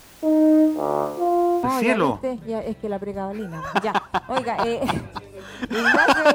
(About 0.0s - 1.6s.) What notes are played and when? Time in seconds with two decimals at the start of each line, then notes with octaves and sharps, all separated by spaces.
0.23 D#4
0.77 D2
1.19 F4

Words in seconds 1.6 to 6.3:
el cielo. Ya, es que la precabalina. Ya, oiga, eh, Ignacio